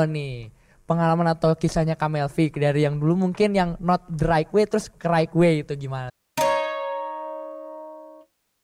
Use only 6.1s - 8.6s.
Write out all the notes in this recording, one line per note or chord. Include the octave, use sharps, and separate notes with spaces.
D#4 C#5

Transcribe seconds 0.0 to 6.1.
nih pengalaman atau kisahnya Kamelvi dari yang dulu mungkin yang not the right way terus ke right way itu gimana